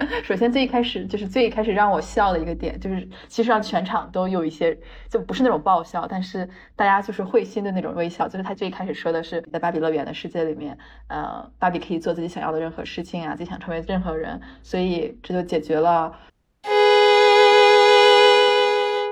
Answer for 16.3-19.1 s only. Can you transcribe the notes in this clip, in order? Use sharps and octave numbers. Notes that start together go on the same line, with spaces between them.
G#4 B4